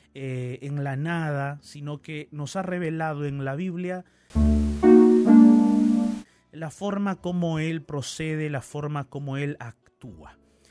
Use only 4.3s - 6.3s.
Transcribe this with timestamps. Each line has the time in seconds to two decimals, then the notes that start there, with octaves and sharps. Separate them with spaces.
4.35 D2 A3
4.83 A#3 D#4 F#4
5.25 G#3 A#3 D4